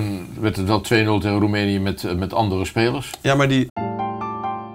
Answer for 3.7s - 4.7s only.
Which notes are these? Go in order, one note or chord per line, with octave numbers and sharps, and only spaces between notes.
A2 G3 F5 A5
G5 C6
A5 D6
G5 C6